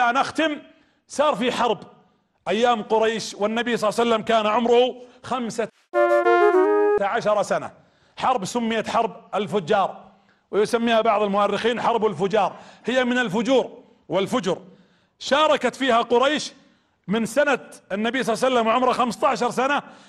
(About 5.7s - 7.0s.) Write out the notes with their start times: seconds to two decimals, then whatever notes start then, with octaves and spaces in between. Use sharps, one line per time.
5.94 F4 D5
6.09 D5
6.24 F4 A#4
6.40 G#4
6.52 D#4 F#4
6.65 G#4